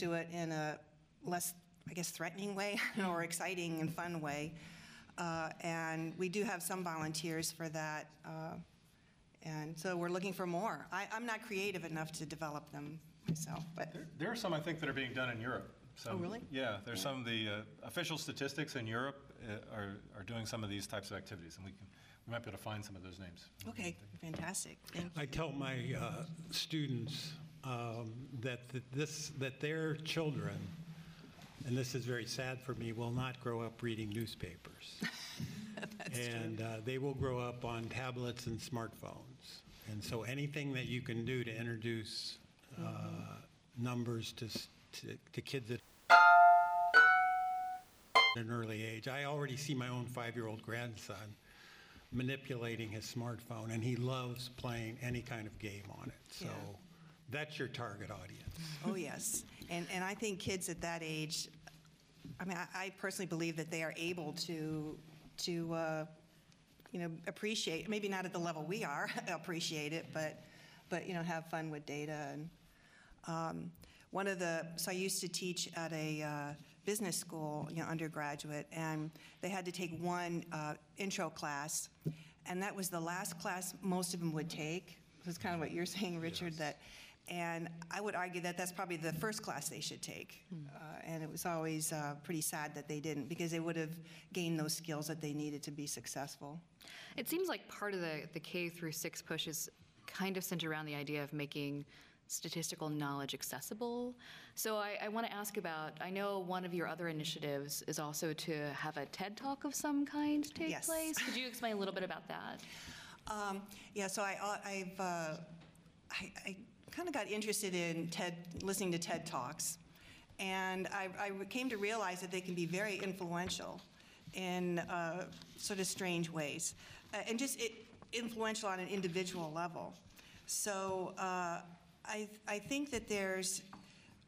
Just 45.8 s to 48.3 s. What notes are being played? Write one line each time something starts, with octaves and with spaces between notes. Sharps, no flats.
F5 A5 D#6 F6
F#5 E6
C6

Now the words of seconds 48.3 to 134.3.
an early age. I already see my own five-year-old grandson manipulating his smartphone, and he loves playing any kind of game on it. So Yeah. that's your target audience. Oh, yes. And, and I think kids at that age, I mean, I, I personally believe that they are able to, to, uh, you know, appreciate, maybe not at the level we are, appreciate it, but, but, you know, have fun with data. And um, one of the, so I used to teach at a uh, business school, you know, undergraduate, and they had to take one uh, intro class, and that was the last class most of them would take. That's kind of what you're saying, Richard, that, and I would argue that that's probably the first class they should take. Uh, And it was always uh, pretty sad that they didn't, because they would have gained those skills that they needed to be successful. It seems like part of the, the K through six push is kind of centered around the idea of making statistical knowledge accessible. So I, I want to ask about, I know one of your other initiatives is also to have a TED Talk of some kind take Yes. place. Could you explain a little bit about that? Um, yeah, so I, I've, uh, I, I kind of got interested in TED, listening to TED Talks. And I, I came to realize that they can be very influential in uh, sort of strange ways, uh, and just it, influential on an individual level. So uh, I, I think that there's